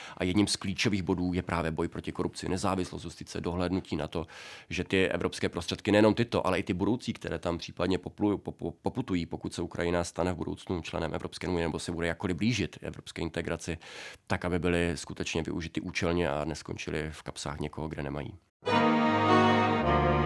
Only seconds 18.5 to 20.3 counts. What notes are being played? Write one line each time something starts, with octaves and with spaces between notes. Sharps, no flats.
G#2 D#3 A#3 D#4 G#4 B4
F#4
D2 D3 F3 A#3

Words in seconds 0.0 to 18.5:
a jedním z klíčových bodů je právě boj proti korupci, nezávislost justice, dohlednutí na to, že ty evropské prostředky, nejenom tyto, ale i ty budoucí, které tam případně poplují, poputují, pokud se Ukrajina stane v budoucnu členem Evropské unie nebo se bude jakkoliv blížit evropské integraci, tak aby byly skutečně využity účelně a neskončily v kapsách někoho, kde nemají.